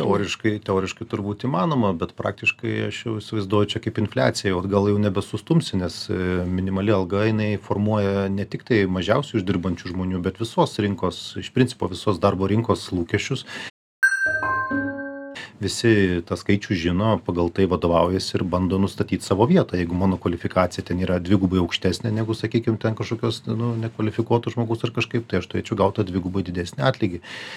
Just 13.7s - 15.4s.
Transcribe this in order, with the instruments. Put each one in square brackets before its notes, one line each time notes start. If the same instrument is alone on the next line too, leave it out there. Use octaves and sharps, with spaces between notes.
[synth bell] G6
[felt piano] D#5
C6
C#4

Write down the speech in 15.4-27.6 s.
visi tą skaičių žino pagal tai vadovaujasi ir bando nustatyt savo vietą jeigu mano kvalifikacija ten yra dvigubai aukštesnė negu sakykim ten kažkokios nu nekvalifikuoto žmogaus ar kažkaip tai aš turėčiau gaut tą dvigubai didesnį atlygį